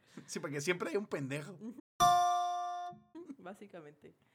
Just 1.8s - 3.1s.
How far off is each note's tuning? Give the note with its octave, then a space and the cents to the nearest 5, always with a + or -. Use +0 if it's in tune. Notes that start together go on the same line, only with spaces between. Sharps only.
F4 +25 D6 +0